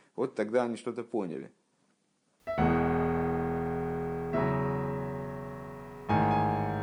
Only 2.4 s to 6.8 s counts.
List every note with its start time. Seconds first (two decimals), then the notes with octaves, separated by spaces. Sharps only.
2.47 E5
2.58 E1 E2 B2 G#3 F#5
4.33 E2 C#3 F#3 E5
6.09 A1 G#2 D#3 G#5
6.31 G#5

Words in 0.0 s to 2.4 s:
вот тогда они что-то поняли.